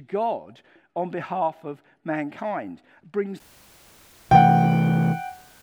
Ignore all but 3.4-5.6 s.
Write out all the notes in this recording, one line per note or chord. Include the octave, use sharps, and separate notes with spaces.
C3 E3 A3 F#5 G5